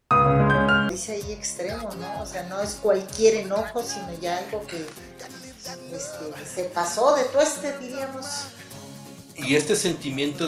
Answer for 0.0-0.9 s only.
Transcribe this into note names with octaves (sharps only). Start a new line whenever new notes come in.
C#2 D#6
C#3
G#3
C#4 G6
F6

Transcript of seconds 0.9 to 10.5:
dice ahí, extremo, ¿no? O sea, no es cualquier enojo, sino ya algo que este, se pasó de tueste, diríamos. Y este sentimiento